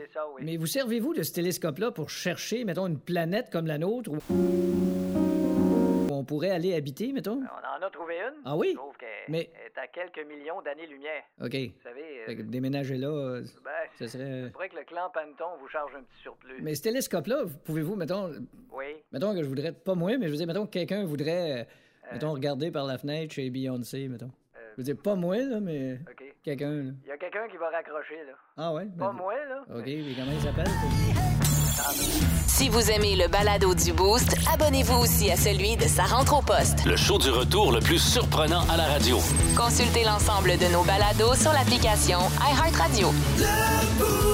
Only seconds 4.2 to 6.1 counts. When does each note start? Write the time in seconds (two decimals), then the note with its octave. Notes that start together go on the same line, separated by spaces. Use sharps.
4.29 F#2 F4
4.73 F#2
5.15 F#2 D#4
5.43 C4
5.57 F#2
5.72 A#3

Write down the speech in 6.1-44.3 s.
on pourrait aller habiter, mettons? On en a trouvé une. Ah oui? Sauf qu'elle Mais- est à quelques millions d'années-lumière. OK. Vous savez, euh, déménager là, euh, ben, ce serait... c'est vrai que le clan Panton vous charge un petit surplus. Mais ce télescope-là, vous- pouvez-vous, mettons, Oui. mettons que je voudrais, pas moi, mais je veux dire, mettons que quelqu'un voudrait, euh, mettons, regarder par la fenêtre chez Beyoncé, mettons. Je veux dire, pas moi, là, mais Euh. OK. quelqu'un, là. Il y a quelqu'un qui va raccrocher, là. Ah ouais? Pas Ben, moi, là. OK, mais comment il s'appelle? Si vous aimez le balado du Boost, abonnez-vous aussi à celui de sa rentre au poste. Le show du retour le plus surprenant à la radio. Consultez l'ensemble de nos balados sur l'application iHeartRadio.